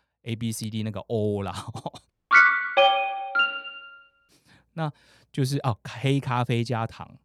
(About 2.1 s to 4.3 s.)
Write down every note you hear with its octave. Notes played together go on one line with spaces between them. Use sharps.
C#6 D6 F6 F#6 B6 C#7
C#5 G5 D6 D#7 G7
F6 F7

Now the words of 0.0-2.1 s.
，A B C D 那个 O 啦，